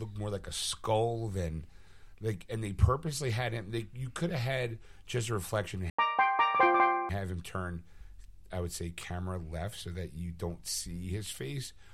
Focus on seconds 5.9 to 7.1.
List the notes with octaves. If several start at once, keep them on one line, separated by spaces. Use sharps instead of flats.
A#5 D6
G5 C6
A#5 D6
D6
F4 C5 G5 C6
D6
G5 C6